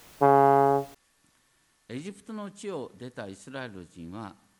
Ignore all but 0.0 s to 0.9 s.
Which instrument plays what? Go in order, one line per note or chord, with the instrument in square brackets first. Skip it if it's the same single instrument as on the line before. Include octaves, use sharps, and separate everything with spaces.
[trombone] C#3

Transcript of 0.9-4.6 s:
エジプトの地を出たイスラエル人は